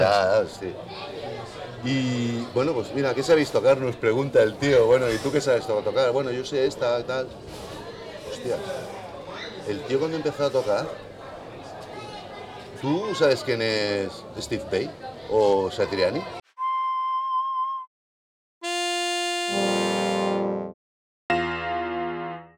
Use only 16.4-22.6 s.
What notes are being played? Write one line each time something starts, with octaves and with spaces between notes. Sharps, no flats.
C6
F4
F2 A#2 G3
E2 F4 F5 A#6 E7